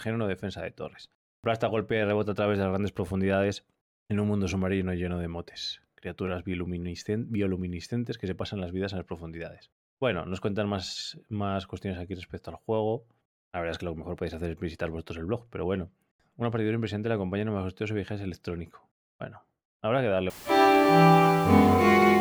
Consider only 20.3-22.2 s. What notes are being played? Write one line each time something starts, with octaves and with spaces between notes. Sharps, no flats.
D4 E4 G4
E3 G4
F#2 G#3 B3
G#3 F4 F#4